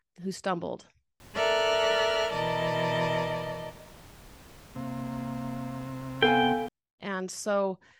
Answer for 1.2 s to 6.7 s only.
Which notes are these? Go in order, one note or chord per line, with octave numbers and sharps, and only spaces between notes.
A4 A#4 D5 E5 F6 F#6
B2 E3 A#4 D5 D#5 A5
C3 A#3
B3 A4 F5 G5 G#5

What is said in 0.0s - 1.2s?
who stumbled.